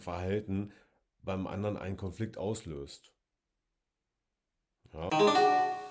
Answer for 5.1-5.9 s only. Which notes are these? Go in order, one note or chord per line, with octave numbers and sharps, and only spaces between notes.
D#3
G#3
D4
F#4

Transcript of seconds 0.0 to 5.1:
Verhalten beim anderen einen Konflikt auslöst. Ja,